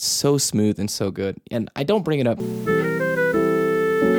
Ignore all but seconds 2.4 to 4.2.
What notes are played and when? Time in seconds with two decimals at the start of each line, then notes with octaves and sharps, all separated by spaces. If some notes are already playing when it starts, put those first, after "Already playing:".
Already playing: B2 F#3 A3
2.65 E3 G3 C4 E4 G4 A4
2.83 A#4
2.99 C5
3.17 B4
3.33 E3 G3 C4 E4 G4 A4
4.01 F#3 A#3 C#4